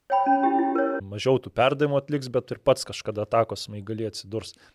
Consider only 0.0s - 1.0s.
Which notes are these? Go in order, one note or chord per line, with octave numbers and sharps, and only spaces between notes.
C#5 G5 B5
C#4
E4 G4
E4
A#4 C#5